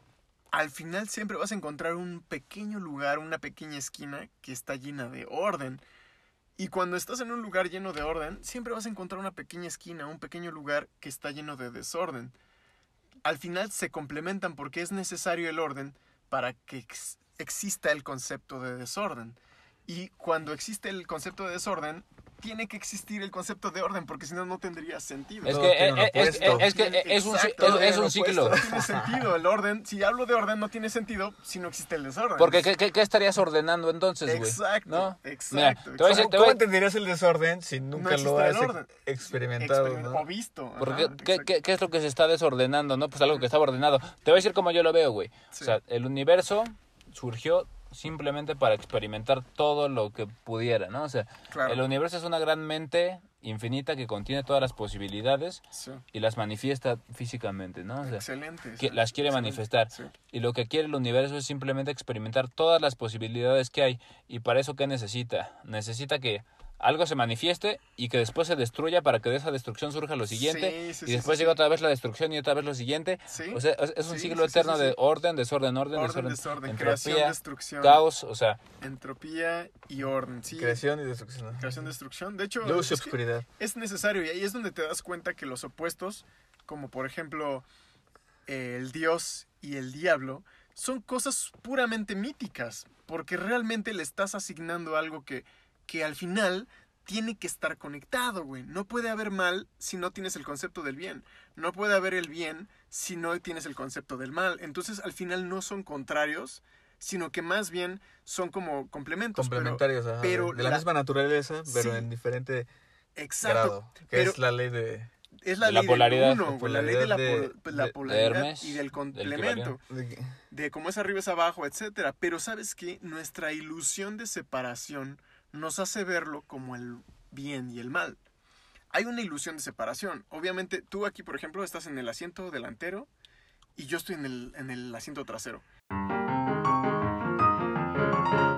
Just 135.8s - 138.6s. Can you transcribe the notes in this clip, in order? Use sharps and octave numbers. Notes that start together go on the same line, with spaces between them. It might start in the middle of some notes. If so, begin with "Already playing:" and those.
G2
G3 A#3
C3
D#3 G#3
C3 C#6
D#3 G#3
G#2
F3 A#3
G#2 D#6
F3 A#3
F2
C#3 F3 G#3
F2 C#6
A#5
C#3 F3 G#3
A#5